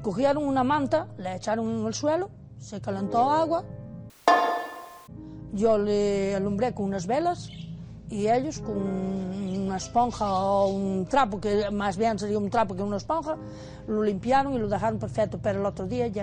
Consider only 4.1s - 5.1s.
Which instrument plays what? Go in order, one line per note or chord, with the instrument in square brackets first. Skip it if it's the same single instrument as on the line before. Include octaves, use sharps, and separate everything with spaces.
[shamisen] F4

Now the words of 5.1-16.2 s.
yo le alumbré con unas velas y ellos con una esponja o un trapo, que más bien sería un trapo que una esponja, lo limpiaron y lo dejaron perfecto, pero el otro día ya